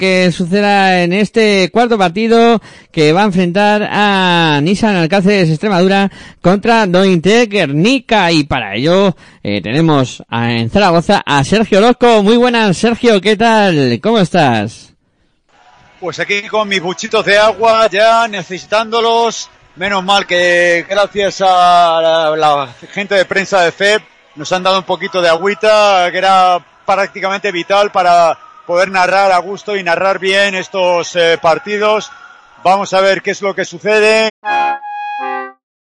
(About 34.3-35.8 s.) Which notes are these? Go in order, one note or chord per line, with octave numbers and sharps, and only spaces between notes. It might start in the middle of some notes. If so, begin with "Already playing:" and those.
G#3 C#4 F4 G#5
G#5
C4 G4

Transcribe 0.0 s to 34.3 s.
que suceda en este cuarto partido que va a enfrentar a Nissan Alcáceres Extremadura contra Dointec Guernica y para ello eh, tenemos a, en Zaragoza a Sergio Orozco. Muy buenas, Sergio, ¿qué tal? ¿Cómo estás? Pues aquí con mis buchitos de agua, ya necesitándolos. Menos mal que gracias a la, gente de prensa de FEB nos han dado un poquito de agüita, que era prácticamente vital para poder narrar a gusto y narrar bien estos eh, partidos. Vamos a ver qué es lo que sucede.